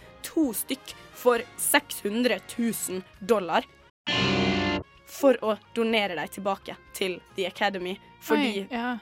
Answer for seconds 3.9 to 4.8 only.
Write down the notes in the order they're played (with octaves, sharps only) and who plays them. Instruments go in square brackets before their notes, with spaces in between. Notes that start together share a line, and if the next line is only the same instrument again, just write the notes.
[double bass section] C2 F#2 [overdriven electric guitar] D4 F4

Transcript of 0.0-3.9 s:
to stykk for 600 000 dollar